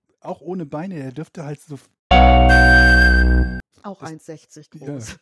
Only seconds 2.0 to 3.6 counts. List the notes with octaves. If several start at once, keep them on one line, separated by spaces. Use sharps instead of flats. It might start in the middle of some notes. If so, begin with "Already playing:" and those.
B1 C#5 F5 F#5
G6